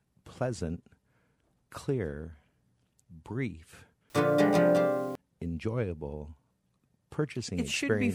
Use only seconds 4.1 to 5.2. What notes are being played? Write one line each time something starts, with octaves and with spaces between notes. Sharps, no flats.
A#2 D3 F3 F4 B4
D3 F3 G3 G#3
C3 F3 G3 B3
F4 G4 C5